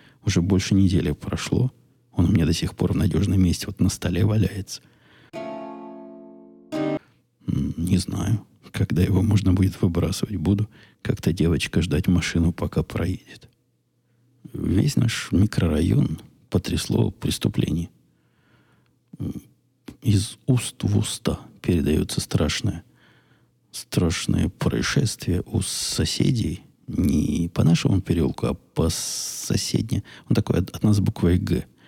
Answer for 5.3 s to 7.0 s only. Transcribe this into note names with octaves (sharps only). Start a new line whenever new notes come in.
F3 A3 C#4
D3 G3 C4 D#4